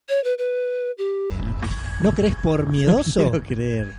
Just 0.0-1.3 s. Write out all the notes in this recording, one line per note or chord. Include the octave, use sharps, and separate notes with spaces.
C#5
B4
B4
G4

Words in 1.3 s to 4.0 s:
no, ¿No crees por no miedoso? quiero creer.